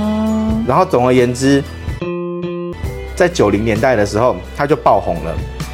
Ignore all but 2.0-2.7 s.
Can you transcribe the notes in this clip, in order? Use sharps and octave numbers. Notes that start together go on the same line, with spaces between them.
F3
F3